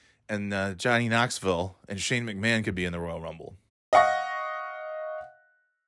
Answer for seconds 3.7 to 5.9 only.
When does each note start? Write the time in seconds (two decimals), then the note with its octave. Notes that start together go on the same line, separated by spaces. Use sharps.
3.93 D#5 F5 F#5 C#6 A#6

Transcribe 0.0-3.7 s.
and uh, Johnny Knoxville and Shane McMahon could be in the Royal Rumble.